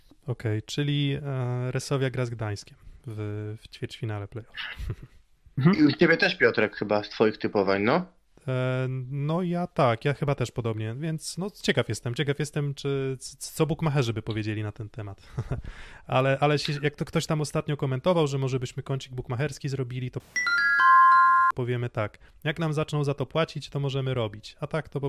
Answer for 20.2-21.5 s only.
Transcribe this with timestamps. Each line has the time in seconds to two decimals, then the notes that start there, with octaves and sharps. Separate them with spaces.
20.36 B6
20.47 F6
20.58 G#6
20.79 C6 G6
21.12 F6